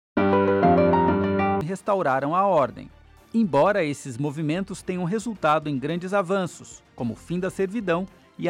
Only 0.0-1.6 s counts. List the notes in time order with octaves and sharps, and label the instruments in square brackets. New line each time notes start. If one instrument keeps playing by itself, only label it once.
[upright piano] G2 G3 [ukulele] G4
[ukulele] B4
B4
[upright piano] F2 F3 [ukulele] F5
[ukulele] D5
A#5
[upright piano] G2 G3 [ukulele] D5
[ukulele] D5
G4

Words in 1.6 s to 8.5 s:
e restauraram a ordem. Embora esses movimentos tenham resultado em grandes avanços, como o fim da servidão e